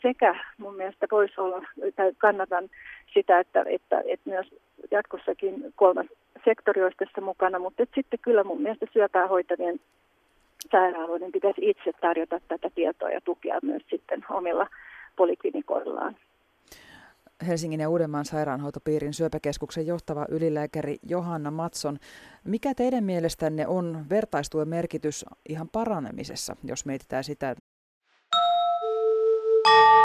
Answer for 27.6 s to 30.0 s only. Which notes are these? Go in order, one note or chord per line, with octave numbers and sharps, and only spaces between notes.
F5 E6
A4
A5 D6 A#6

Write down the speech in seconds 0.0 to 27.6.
sekä mun mielestä voisi olla, tai kannatan sitä, että, että, että myös jatkossakin kolmas sektori olisi tässä mukana, mutta sitten kyllä mun mielestä syöpää hoitavien sairaaloiden pitäisi itse tarjota tätä tietoa ja tukea myös sitten omilla poliklinikoillaan. Helsingin ja Uudenmaan sairaanhoitopiirin syöpäkeskuksen johtava ylilääkäri Johanna Matson. Mikä teidän mielestänne on vertaistuen merkitys ihan paranemisessa, jos mietitään sitä